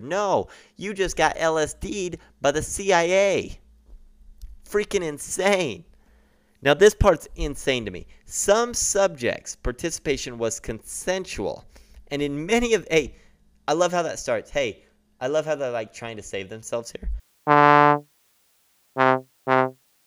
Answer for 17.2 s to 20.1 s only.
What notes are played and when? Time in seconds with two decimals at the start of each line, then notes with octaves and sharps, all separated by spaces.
17.48 D3
18.98 C3
19.48 C3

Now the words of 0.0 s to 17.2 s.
No, you just got LSD'd by the CIA. Freaking insane. Now, this part's insane to me. Some subjects' participation was consensual. And in many of, hey, I love how that starts. Hey, I love how they're like trying to save themselves here.